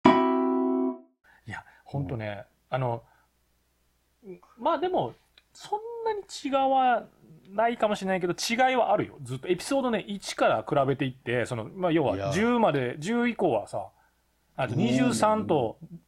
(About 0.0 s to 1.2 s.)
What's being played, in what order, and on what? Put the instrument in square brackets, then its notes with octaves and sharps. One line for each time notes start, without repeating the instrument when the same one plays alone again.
[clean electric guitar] C4 E4 F#4 G4 E5 B5